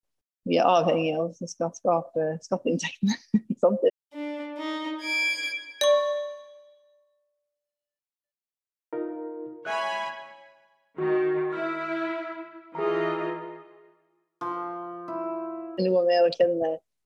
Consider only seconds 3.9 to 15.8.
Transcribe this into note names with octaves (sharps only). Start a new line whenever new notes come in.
D4
D#4
G#6 D7
D5 C#6
D#4 F4 A#4
C#5 E5 G#5 B5 F#6
D#3 F#4
E4 F6
E3 F4 G#4 D#5 A#5
F3
E4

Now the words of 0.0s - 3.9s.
vi er avhengig av som skal skape skatteinntektene. det